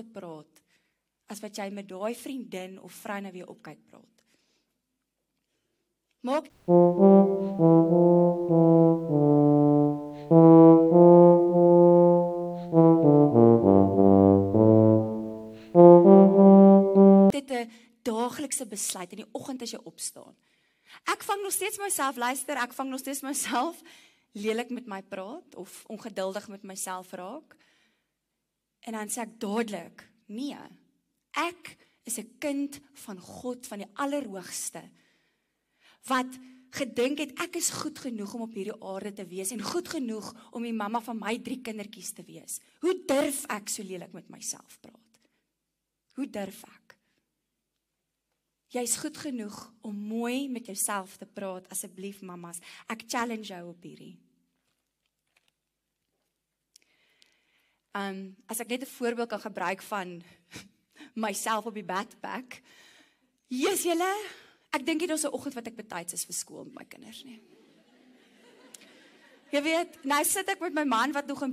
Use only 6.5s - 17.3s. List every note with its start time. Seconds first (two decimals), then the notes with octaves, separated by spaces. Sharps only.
6.69 F3
6.99 G3
7.59 E3
7.90 F3
8.50 E3
9.10 D3
10.31 E3
10.92 F3
11.52 F3
12.73 E3
13.04 D3
13.33 A#2
13.63 G2
13.94 G2
14.54 A2
15.75 F3
16.05 G3
16.35 G3
16.96 G3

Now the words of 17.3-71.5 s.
dit 'n daaglikse besluit in die oggend as jy opstaan. Ek vang nog steeds myself luister, ek vang nog steeds myself lelik met my praat of ongeduldig met myself raak. En dan sê ek dadelik, nee. Ek is 'n kind van God van die Allerhoogste wat gedink het ek is goed genoeg om op hierdie aarde te wees en goed genoeg om die mamma van my drie kindertjies te wees. Hoe durf ek so lelik met myself praat? Hoe durf ek? Jy's goed genoeg om mooi met jouself te praat asseblief mammas. Ek challenge jou op hierdie. Um as ek net 'n voorbeeld kan gebruik van myself op die backpack. Jesus julle, Ek dink dit is 'n oggend wat ek betyds is vir skool met my kinders nie. Jy weet, nou sit ek met my man wat nog in